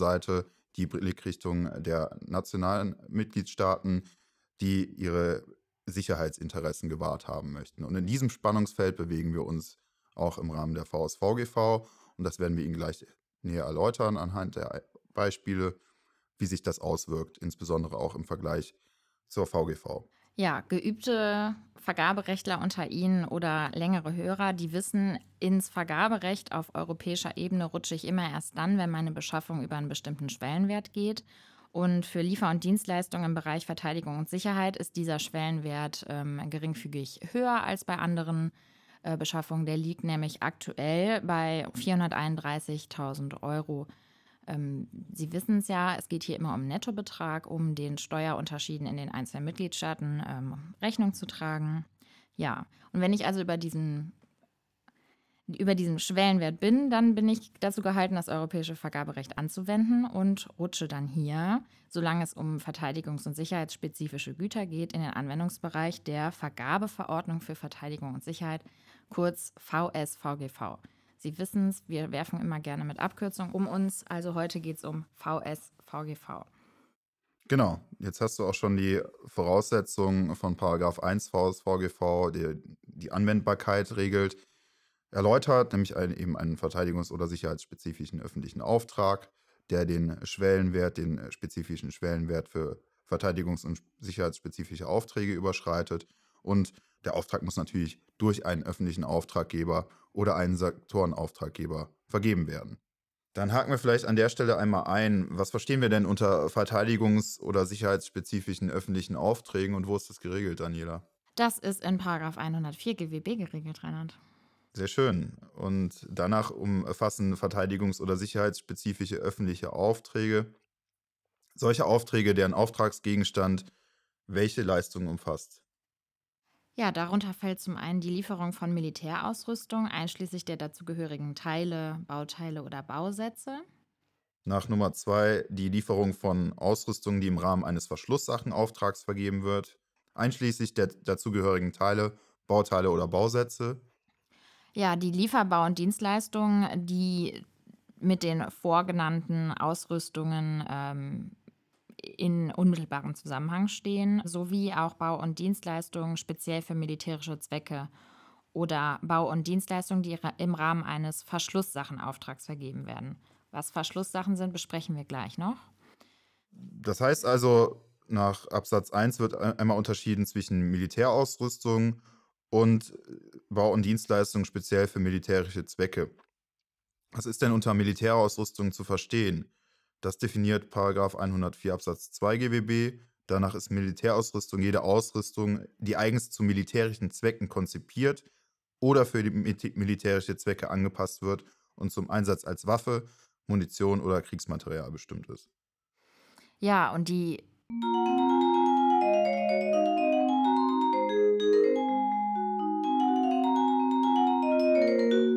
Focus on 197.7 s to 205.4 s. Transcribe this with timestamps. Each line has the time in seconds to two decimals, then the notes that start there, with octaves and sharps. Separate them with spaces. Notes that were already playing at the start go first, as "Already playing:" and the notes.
Already playing: A#3
197.82 F4 A#5
197.94 F#5
198.06 C4 F#5
198.18 A#5
198.29 F4 G#5
198.41 A#5
198.54 C4 G#5
198.66 G#5
198.77 F4 G#5
198.90 F#5
199.01 G#3 D#5
199.14 F5
199.25 G#3 C#5
199.33 F5
199.37 D#5
199.49 F#4 C#5
199.61 D#5
199.73 D#4 F5
199.86 F5
199.97 C4 D#5
200.12 F#5
200.20 C4
200.29 G#5
200.45 F#4 A#5
200.57 C6
200.69 D#4 A#5
200.81 A#5
200.93 G#3 C5
201.09 G#4
201.16 G#3
201.40 D#4 G#4
201.53 A#4
201.64 C4 C5
201.76 G#5
201.89 G#3
202.12 G#3
202.35 F#4
202.59 D#4
202.84 C4 G#5
203.00 F#5
203.08 F#4
203.16 F#5
203.23 F5
203.31 C4 F#5
203.44 A#5
203.55 F#4 G#5
203.68 A#5
203.80 C4
203.91 A#5
204.03 F4 G#5
204.16 F#5
204.27 C4 A#5
204.43 D#5
204.52 F4
204.60 D#5
204.75 A#3 C#5
204.82 A#4
204.88 C5
204.98 A#3 A#4
205.11 F#4